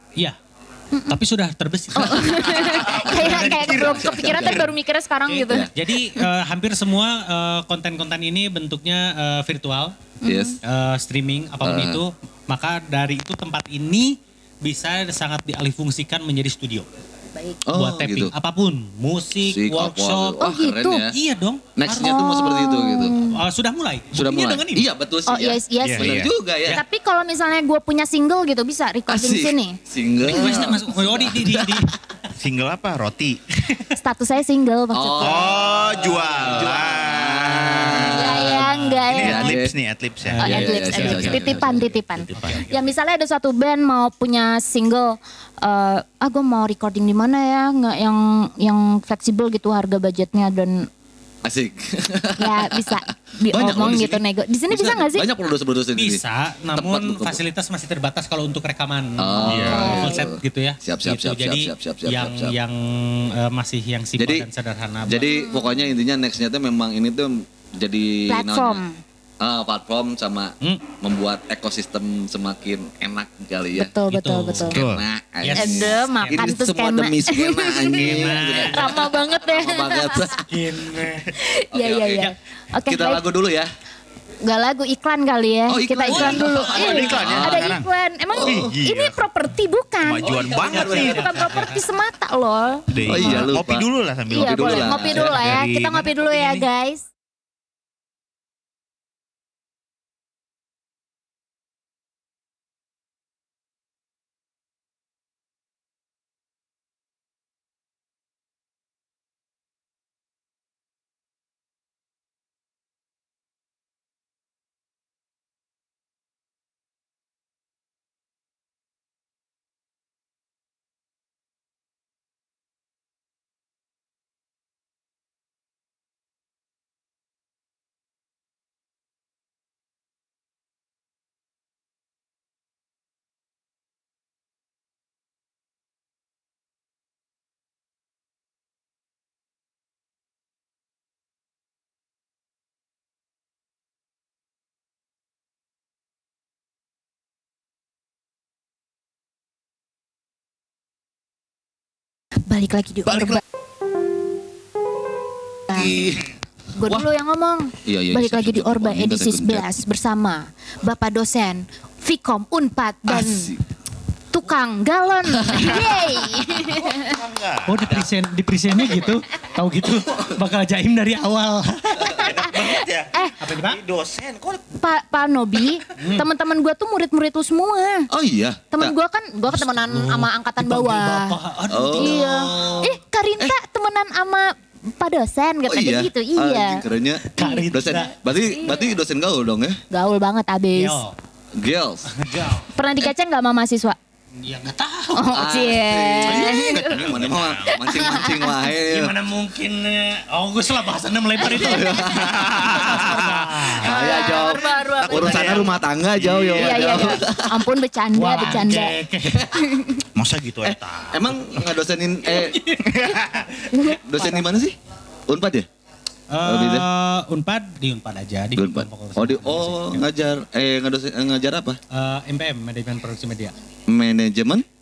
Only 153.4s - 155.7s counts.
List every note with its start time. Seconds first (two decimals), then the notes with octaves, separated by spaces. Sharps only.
153.54 C5
153.81 G4
153.95 F4
154.75 G#4
154.85 B4
154.95 C5
155.05 C5
155.15 B4